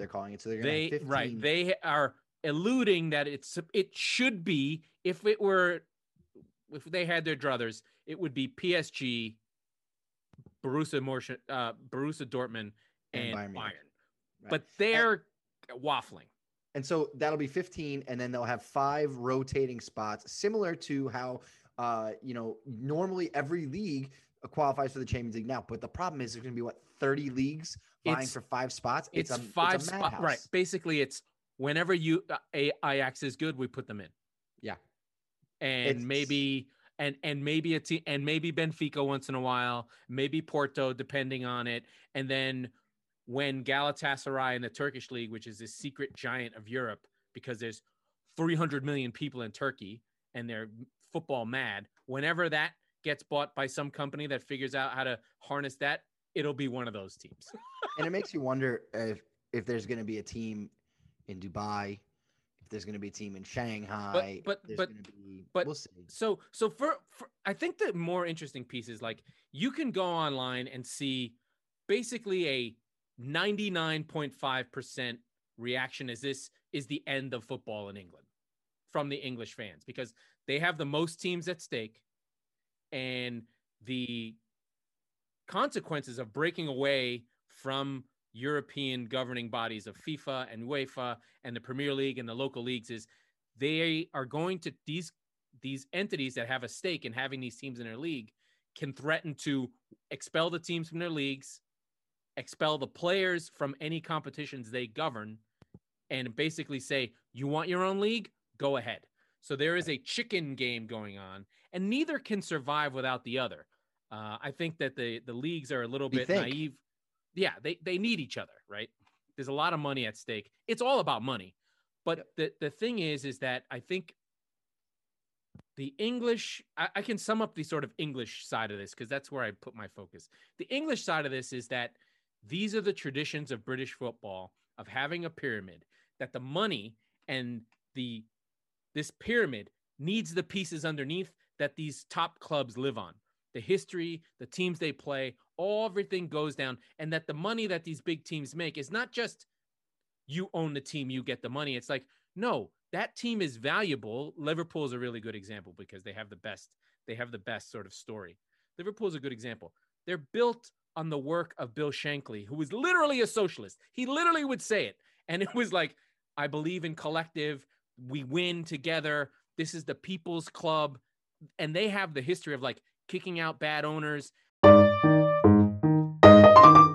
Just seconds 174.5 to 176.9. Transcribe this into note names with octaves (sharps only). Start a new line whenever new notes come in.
G#2 D5
D#3
G#2
D#3
G#2 D#5
D#5
C6
D#3 D6
D6